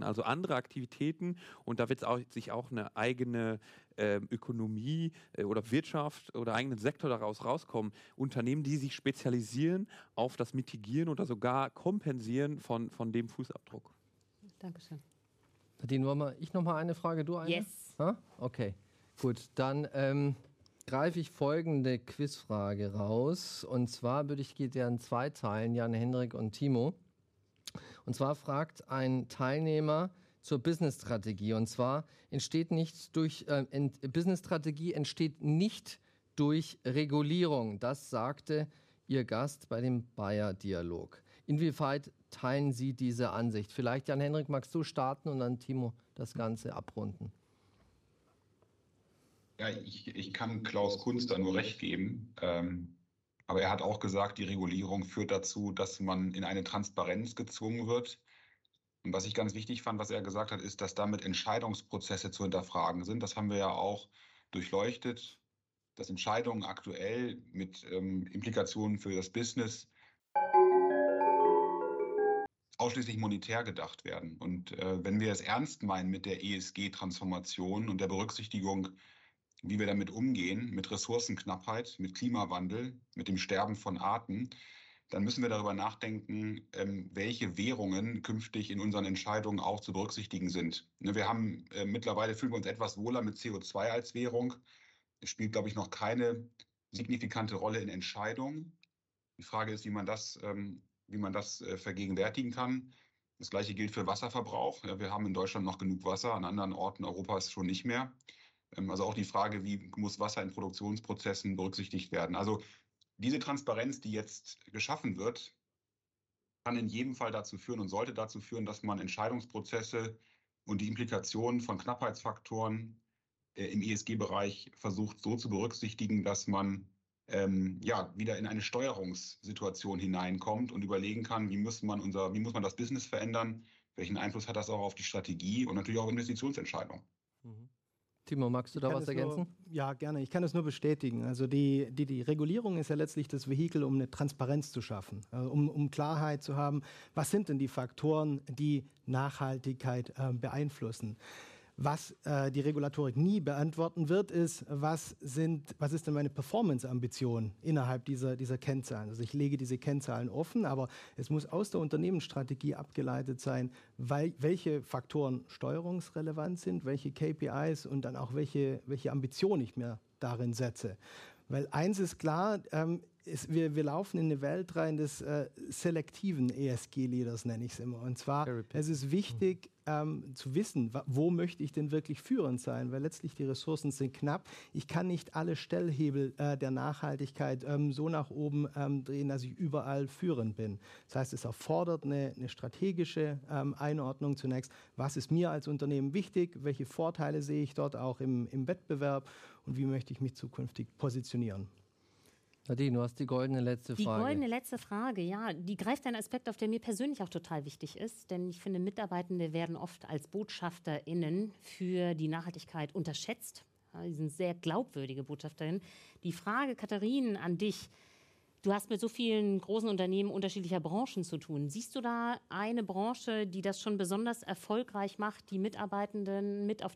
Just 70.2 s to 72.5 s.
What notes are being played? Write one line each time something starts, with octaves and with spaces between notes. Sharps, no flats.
C#5 G#5
F#4 G#5
C#4 F5
C#4 D5
B4 C#5
A5
G#4
A5
C#6
F4 B5
F4
B4
G#4
D4